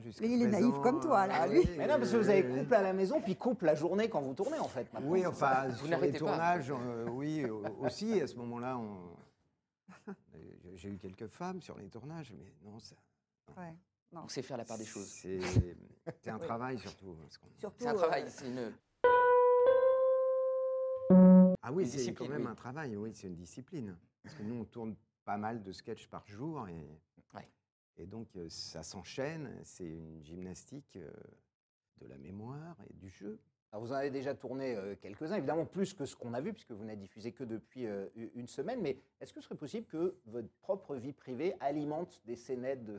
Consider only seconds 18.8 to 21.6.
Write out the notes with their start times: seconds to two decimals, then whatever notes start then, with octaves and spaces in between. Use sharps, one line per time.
19.04 B4
19.67 C5
21.10 F#3